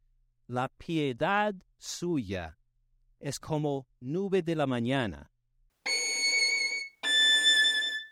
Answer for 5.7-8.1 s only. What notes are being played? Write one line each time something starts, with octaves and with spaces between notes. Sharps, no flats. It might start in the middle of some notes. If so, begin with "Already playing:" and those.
C#7
A6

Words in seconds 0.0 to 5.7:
La piedad suya es como nube de la mañana,